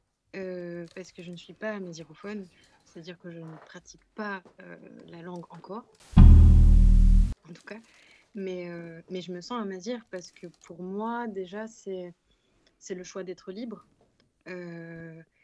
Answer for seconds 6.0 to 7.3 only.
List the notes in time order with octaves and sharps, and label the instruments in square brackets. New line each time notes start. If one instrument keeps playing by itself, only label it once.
[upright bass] D#1 F#3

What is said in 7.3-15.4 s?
en tout cas, mais, euh, mais je me sens amazir parce que pour moi, déjà, c'est le choix d'être libre. Euh,